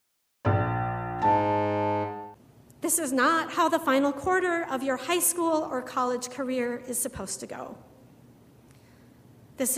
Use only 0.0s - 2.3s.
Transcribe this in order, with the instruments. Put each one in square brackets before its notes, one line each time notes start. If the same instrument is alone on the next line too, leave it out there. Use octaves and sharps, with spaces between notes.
[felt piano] A#1 D5
[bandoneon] G#2 [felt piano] A5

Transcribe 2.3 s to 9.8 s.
This is not how the final quarter of your high school or college career is supposed to go. This